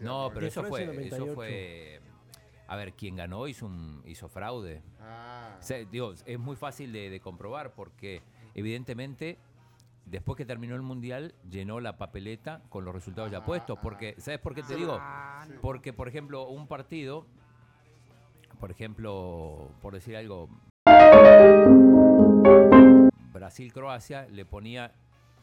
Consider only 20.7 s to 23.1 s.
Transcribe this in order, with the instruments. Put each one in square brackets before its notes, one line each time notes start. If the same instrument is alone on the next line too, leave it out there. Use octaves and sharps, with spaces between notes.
[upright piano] D#4 [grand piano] F5
[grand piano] D#5
[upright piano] G#3 [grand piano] C#5
[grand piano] D#5
[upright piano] G4
C4
D#4
G#3
[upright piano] G4 [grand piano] C#5
[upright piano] C4 [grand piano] C5